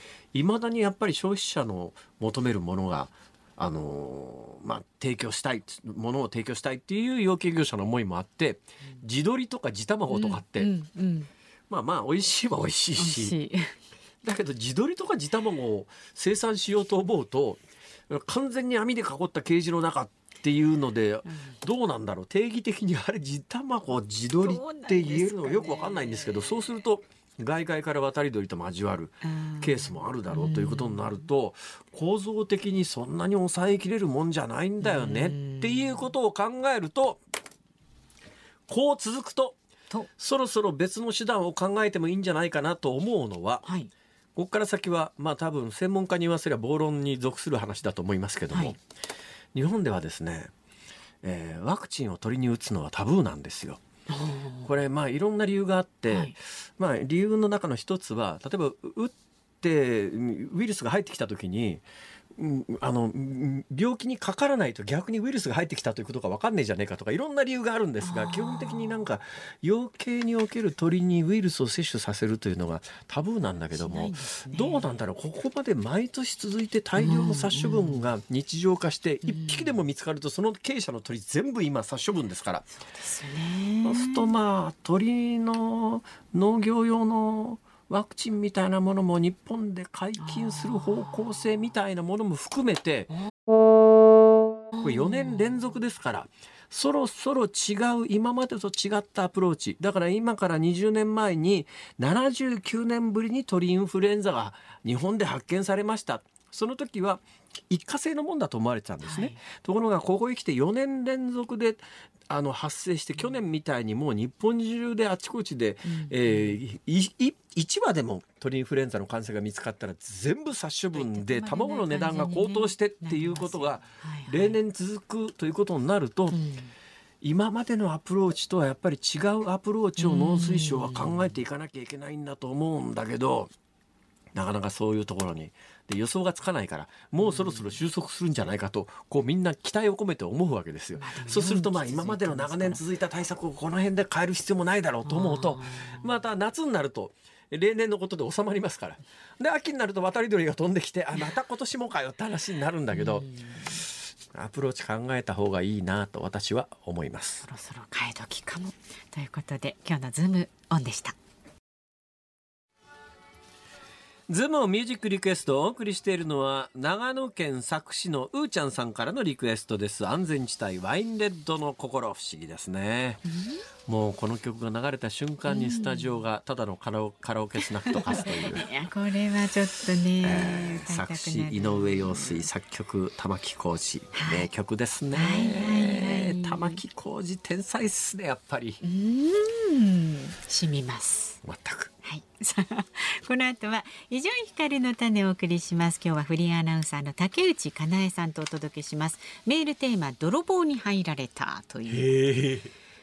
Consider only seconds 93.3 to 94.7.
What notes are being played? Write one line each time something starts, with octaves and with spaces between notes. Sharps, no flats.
A3